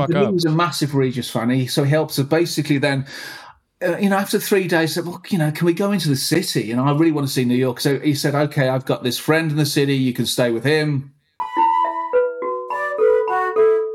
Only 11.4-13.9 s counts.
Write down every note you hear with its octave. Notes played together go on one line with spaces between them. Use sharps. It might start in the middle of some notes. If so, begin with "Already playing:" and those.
Already playing: A5 B5
E4
E5
B4
F#4
D5 B5
A4 B4
F#4 B5
E4 A4